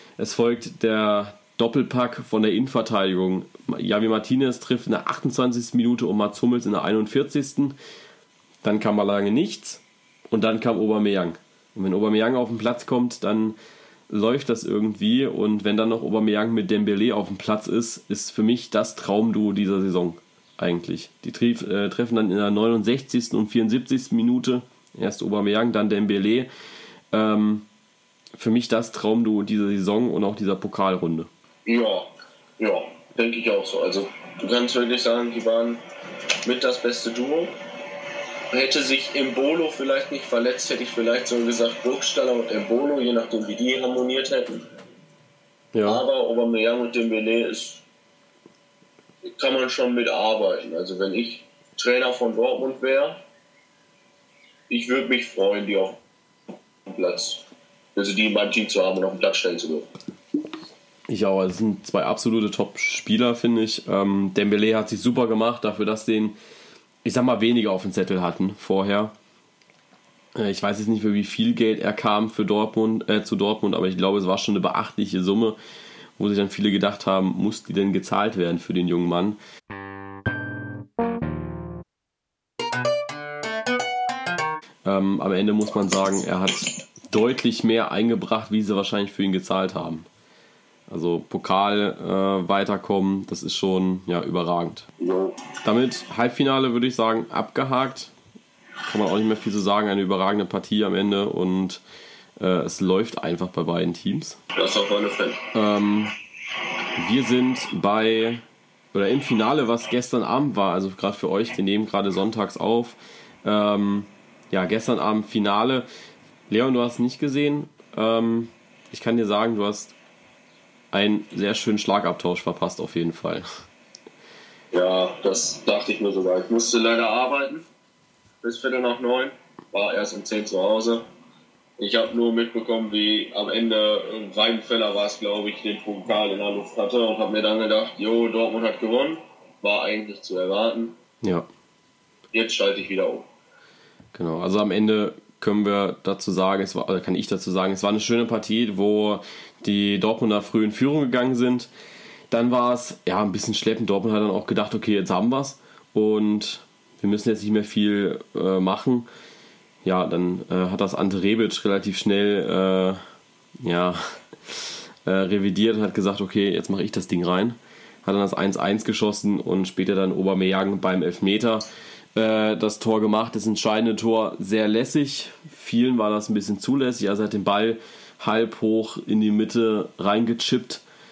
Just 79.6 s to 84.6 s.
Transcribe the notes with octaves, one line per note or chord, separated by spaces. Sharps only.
G2
G#2 B2 D4 G6
D2 E3 F#3 A#3
D#2 A#2 F3
A#4
B2
D5
D3
A3
B3
F#5
C4
F3
D#3